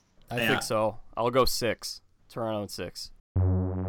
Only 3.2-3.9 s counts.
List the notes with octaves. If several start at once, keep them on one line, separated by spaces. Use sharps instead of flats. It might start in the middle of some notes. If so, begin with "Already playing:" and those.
F#2